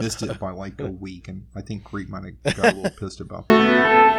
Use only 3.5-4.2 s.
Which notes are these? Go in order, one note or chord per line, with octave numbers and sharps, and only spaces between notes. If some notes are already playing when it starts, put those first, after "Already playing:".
Already playing: A3 F#4
B3
A4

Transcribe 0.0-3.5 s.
missed it by like a week, and I think Creep might have got a little pissed about